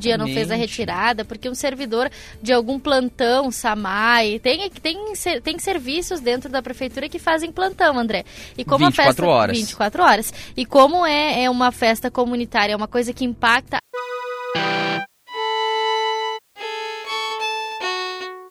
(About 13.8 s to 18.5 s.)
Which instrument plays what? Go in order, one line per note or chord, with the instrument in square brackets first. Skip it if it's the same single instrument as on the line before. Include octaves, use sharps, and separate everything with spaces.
[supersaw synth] B4 D#6
[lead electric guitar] E3 G3 [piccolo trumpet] G5
[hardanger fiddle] A4 B5
G#4 A4
A4 C#6
A5
F#4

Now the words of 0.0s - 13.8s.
dia não fez a Exatamente. retirada, porque um servidor de algum plantão, SAMAI, tem, tem, tem serviços dentro da prefeitura que fazem plantão, André. E como a 24 festa... horas. 24 horas. E como é, é uma festa comunitária, é uma coisa que impacta